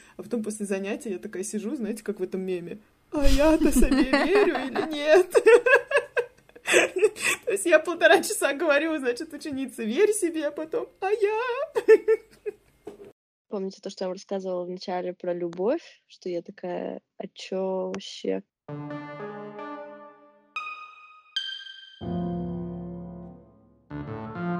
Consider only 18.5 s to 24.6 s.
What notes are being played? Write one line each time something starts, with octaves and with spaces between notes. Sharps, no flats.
D3
D4
G#3
D4
D#6
G6
C#2 A2 F3 B3
D2
A2
F3